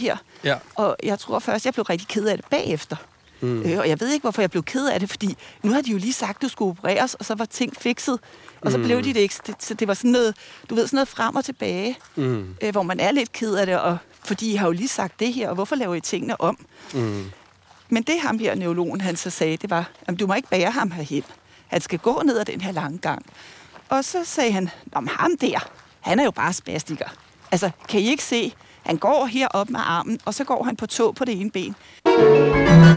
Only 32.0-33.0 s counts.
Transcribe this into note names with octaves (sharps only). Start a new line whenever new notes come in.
E4 F#4 A#4 A#5
D3 A3 A#3
C#4 E7
G1 C#4 C6 G#6 C#7
E3 G3 F4 D5 B5 B6
C5 D5 E6 F#6 G#6